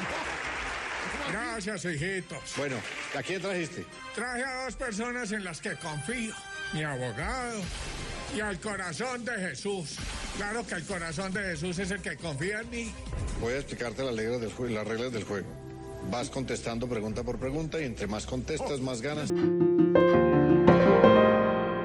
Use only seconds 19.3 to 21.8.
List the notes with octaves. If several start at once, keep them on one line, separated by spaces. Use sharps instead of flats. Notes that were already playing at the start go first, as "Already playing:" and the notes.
Already playing: F3
F3
F3
F3
F3 C5
D#2
D3
F3
A#1 C5
C5
G3
A#4
A2 C5
D#5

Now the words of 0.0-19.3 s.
Gracias, hijitos. Bueno, ¿a quién trajiste? Traje a dos personas en las que confío. Mi abogado y al corazón de Jesús. Claro que el corazón de Jesús es el que confía en mí. Voy a explicarte las reglas del, jue- las reglas del juego. Vas contestando pregunta por pregunta y entre más contestas, más ganas.